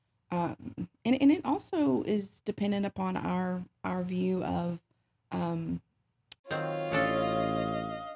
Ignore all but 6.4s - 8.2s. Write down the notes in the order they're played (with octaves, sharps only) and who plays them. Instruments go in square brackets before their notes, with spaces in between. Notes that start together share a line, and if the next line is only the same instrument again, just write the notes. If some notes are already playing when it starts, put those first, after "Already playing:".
[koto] D#3 F#3 C4 [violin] F4 C#5
[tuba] A1 [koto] C#4 D4 A4 [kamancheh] D#5 F5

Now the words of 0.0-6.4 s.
um and, and it also is dependent upon our our view of um